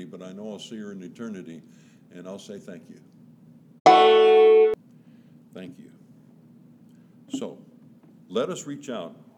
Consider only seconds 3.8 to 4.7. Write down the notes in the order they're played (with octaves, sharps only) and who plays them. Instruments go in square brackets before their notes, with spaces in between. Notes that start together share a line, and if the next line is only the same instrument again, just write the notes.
[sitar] A3 F#4 [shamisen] E4 D5 F#5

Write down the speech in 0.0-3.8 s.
but I know I'll see her in eternity, and I'll say thank you.